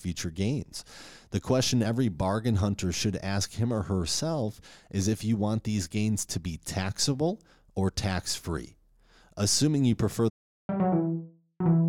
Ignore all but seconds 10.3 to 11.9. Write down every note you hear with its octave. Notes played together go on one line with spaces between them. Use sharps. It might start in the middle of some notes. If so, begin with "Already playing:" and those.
G3
F#3
E3
F#3
E3